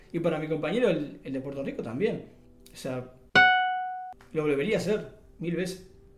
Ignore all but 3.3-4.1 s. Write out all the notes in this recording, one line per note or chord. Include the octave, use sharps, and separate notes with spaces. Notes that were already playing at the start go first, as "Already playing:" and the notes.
F#5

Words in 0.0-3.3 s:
Y para mi compañero, el, el de Puerto Rico, también. O sea,